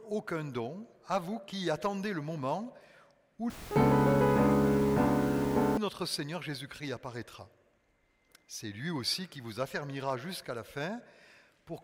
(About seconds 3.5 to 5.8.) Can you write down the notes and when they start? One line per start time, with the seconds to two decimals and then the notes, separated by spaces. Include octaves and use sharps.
3.71 G#4
3.76 C#2 C#3 G#3 B3 D4 A4
3.90 G#4 B4
4.06 A4 C#5
4.21 G#4 B4
4.35 C#2 C#3 G#3 B3 D4 G#4
4.96 C#2 C#3 G#3 B3 D4
5.56 C#3 G#3 B3 D4 A4